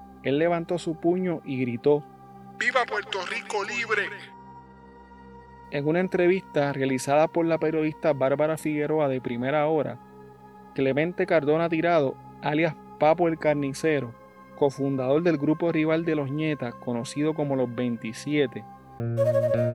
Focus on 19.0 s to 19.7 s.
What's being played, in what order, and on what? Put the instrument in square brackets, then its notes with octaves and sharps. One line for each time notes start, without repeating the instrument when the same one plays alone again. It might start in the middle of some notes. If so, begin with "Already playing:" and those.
Already playing: [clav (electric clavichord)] A#2
[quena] C#5
D#5
C#5
D#5
C#5
[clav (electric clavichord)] A#2 [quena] D#5